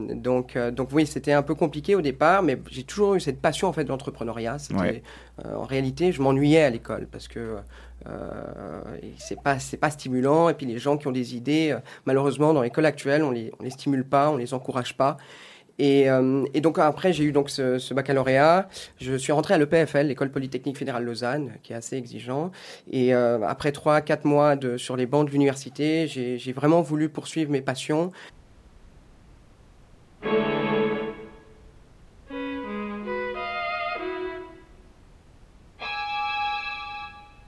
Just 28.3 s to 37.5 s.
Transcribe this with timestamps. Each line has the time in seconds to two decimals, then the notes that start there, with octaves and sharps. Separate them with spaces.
30.24 D3 E3 G#3 A3 A4 C#5
32.29 C#4 B4
32.66 G#3
33.02 F#4 B4
33.37 D#5 F5
33.98 E4 F#4
35.79 G#5 D6 E6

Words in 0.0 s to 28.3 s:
donc, donc oui, c'était un peu compliqué au départ, mais j'ai toujours eu cette passion en fait de l'entrepreneuriat. Ouais. en réalité, je m'ennuyais à l'école parce que euh, c'est pas c'est pas stimulant et puis les gens qui ont des idées, malheureusement dans l'école actuelle, on les on les stimule pas, on les encourage pas. Et, euh, et, donc après, j'ai eu donc ce, ce, baccalauréat. Je suis rentré à l'EPFL, l'école polytechnique fédérale Lausanne, qui est assez exigeant. Et euh, après trois, quatre mois de, sur les bancs de l'université, j'ai vraiment voulu poursuivre mes passions,